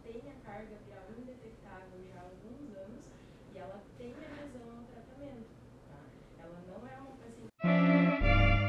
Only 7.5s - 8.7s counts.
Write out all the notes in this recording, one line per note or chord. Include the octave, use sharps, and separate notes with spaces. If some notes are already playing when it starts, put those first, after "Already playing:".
F3 C#4 D4 E5
D1 G#2 D5 F5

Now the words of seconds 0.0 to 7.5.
tem a carga viral indetectável já há alguns anos e ela tem adesão ao tratamento. Tá? Ela não é uma paciente